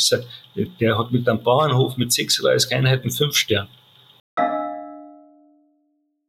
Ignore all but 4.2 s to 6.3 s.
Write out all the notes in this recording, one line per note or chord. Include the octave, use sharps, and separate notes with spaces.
D4 D#5 F5 E6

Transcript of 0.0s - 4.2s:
ist ein, der hat mit einem Bauernhof mit 36 Einheiten fünf Sterne.